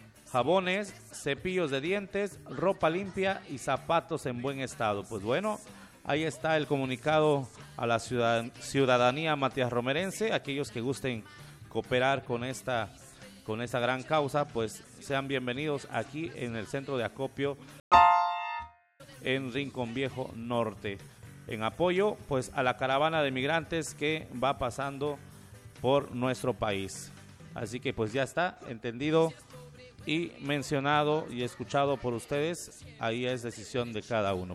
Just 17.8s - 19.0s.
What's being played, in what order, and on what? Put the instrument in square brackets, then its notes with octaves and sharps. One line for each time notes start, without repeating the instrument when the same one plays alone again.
[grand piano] F5 A5 A#5 C6 D#6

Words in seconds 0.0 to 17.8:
jabones, cepillos de dientes, ropa limpia y zapatos en buen estado. Pues bueno, ahí está el comunicado a la ciudadanía Matías Romerense, aquellos que gusten cooperar con esta con esta gran causa, pues sean bienvenidos aquí en el centro de acopio